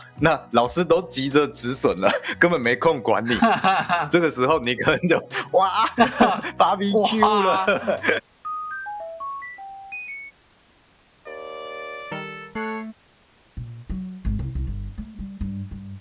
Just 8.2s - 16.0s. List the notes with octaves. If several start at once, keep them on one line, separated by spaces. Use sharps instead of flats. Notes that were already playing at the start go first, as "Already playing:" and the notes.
D#6
G6
G#5
E5
C#6
B6
G5
D#7
C#7
D#2 D5
D#3 G3 A4 A#4
A3 A4 C#5 F#6 C7
A#2
F#3
G#1
C2
C2
G1
A3
G3
G2
G2